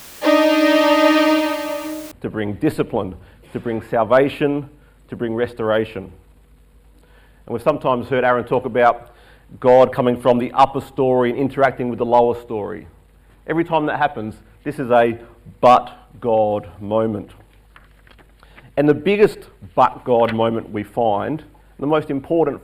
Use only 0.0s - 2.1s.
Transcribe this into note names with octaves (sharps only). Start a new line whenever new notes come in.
D4 D#4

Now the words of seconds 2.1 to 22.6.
to bring discipline, to bring salvation, to bring restoration. And we've sometimes heard Aaron talk about God coming from the upper story and interacting with the lower story. Every time that happens, this is a but God moment. And the biggest but God moment we find, the most important